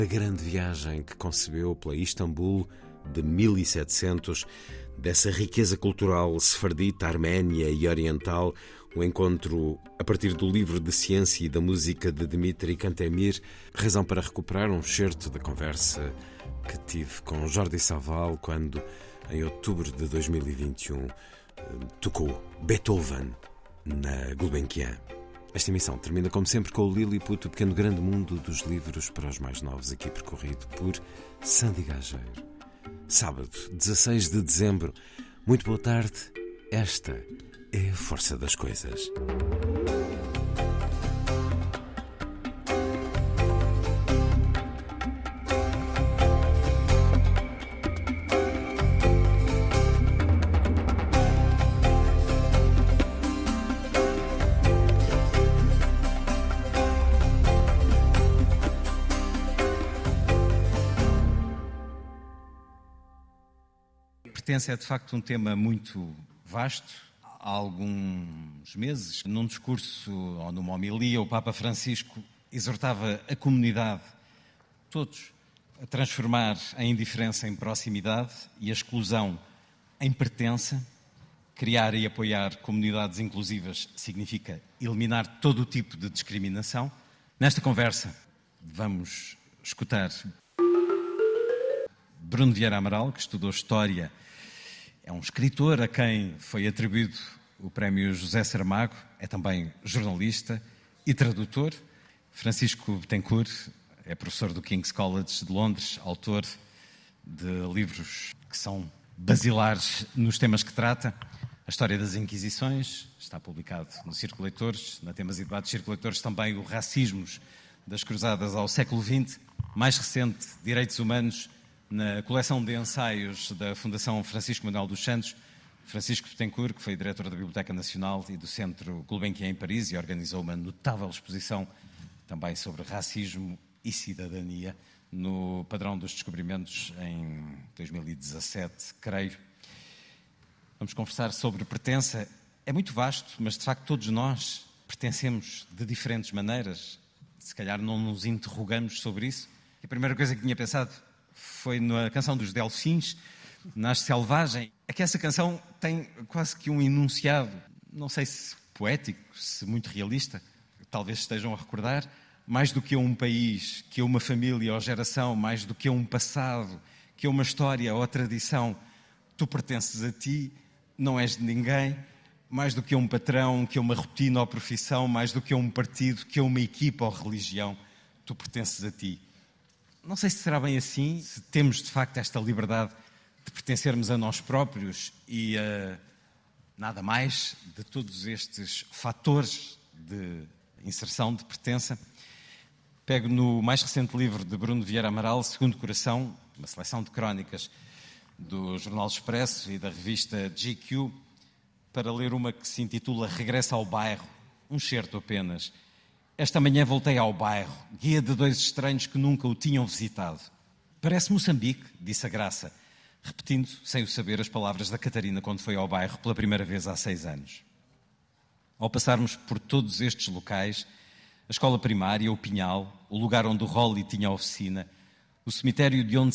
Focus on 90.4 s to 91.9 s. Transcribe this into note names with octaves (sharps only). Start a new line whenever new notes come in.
F4
F#4
G4
A4
A#4
B4
C5
C#5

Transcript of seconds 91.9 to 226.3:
Bruno Vieira Amaral, que estudou História, é um escritor a quem foi atribuído o prémio José Saramago, é também jornalista e tradutor. Francisco Betancourt é professor do King's College de Londres, autor de livros que são basilares nos temas que trata. A História das Inquisições, está publicado no Círculo Leitores, na Temas e Debates Círculo Leitores também o Racismos das Cruzadas ao século XX, mais recente, Direitos Humanos, na coleção de ensaios da Fundação Francisco Manuel dos Santos, Francisco Betancourt, que foi diretor da Biblioteca Nacional e do Centro Gulbenkian em Paris e organizou uma notável exposição também sobre racismo e cidadania no Padrão dos Descobrimentos em 2017, creio. Vamos conversar sobre pertença. É muito vasto, mas de facto todos nós pertencemos de diferentes maneiras. Se calhar não nos interrogamos sobre isso. E a primeira coisa que tinha pensado foi na canção dos Delfins, Nasce Selvagem. É que essa canção tem quase que um enunciado, não sei se poético, se muito realista, talvez estejam a recordar, mais do que um país, que uma família ou geração, mais do que um passado, que uma história ou tradição, tu pertences a ti, não és de ninguém, mais do que um patrão, que uma rotina ou profissão, mais do que um partido, que uma equipa ou religião, tu pertences a ti. Não sei se será bem assim, se temos de facto esta liberdade de pertencermos a nós próprios e a nada mais de todos estes fatores de inserção, de pertença. Pego no mais recente livro de Bruno Vieira Amaral, Segundo Coração, uma seleção de crónicas do Jornal Expresso e da revista GQ, para ler uma que se intitula Regressa ao Bairro, um certo apenas. Esta manhã voltei ao bairro, guia de dois estranhos que nunca o tinham visitado. Parece Moçambique, disse a Graça, repetindo, sem o saber, as palavras da Catarina quando foi ao bairro pela primeira vez há seis anos. Ao passarmos por todos estes locais, a escola primária, o Pinhal, o lugar onde o Rolly tinha oficina, o cemitério de onde